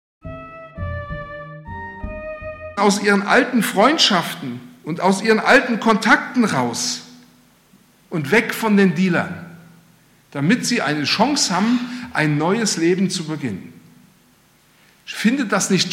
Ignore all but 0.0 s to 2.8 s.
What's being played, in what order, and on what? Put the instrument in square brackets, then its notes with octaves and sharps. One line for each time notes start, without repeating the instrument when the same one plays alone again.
[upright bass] D3 C4 [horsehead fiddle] E5
[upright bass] F2 B2 [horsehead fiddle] D5
[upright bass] D#3
[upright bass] F2 [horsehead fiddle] G3 A#5
[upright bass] C4 D4 [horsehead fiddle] D#5
[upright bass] F2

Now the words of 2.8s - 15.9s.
aus ihren alten Freundschaften und aus ihren alten Kontakten raus und weg von den Dealern, damit sie eine Chance haben, ein neues Leben zu beginnen. Findet das nicht